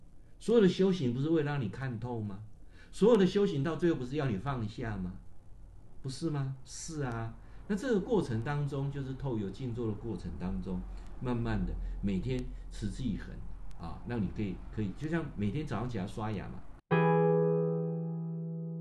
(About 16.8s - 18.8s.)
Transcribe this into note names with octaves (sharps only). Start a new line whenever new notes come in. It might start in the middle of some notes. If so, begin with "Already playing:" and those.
E3 G4 G#4